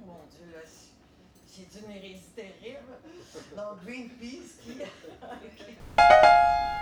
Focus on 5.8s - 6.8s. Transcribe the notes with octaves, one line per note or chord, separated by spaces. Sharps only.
F5 G#5
D#5 F#5
F5 G#5